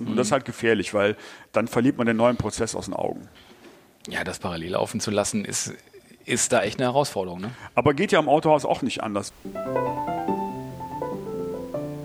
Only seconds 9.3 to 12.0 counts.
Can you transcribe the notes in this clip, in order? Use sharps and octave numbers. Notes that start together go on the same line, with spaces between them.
G3
E5
C3 C5
B4
D4 A5
A5
E3 F5
G5
G3 A5
C3
F2
A5
D3 A5
B4
G3 G4
A4
F2
A4
F2 B4
D3 D5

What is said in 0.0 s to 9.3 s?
Mhm. Und das ist halt gefährlich, weil dann verliert man den neuen Prozess aus den Augen. Ja, das parallel laufen zu lassen, ist, ist da echt eine Herausforderung. Ne? Aber geht ja im Autohaus auch nicht anders.